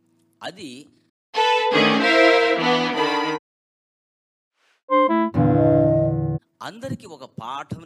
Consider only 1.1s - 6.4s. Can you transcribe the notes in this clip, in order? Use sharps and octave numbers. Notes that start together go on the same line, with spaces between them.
A4 B4
D3 D#3 A3 C#4 G#4
E4 A#4 C5 E5 F5
E3 B3 D4
D3 D#3 B5
D4 C5
A3 E4
E2 G2 A#2 D3 B3
D#5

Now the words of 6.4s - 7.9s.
అందరికీ ఒక పాఠం